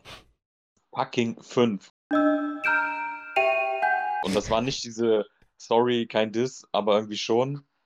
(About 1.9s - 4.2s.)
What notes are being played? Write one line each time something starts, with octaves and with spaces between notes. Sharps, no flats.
D4 D#5 E6
A#5 F6 G6 D7 E7
G4 E5 G5 D#7 F7
F#5 G#5 G6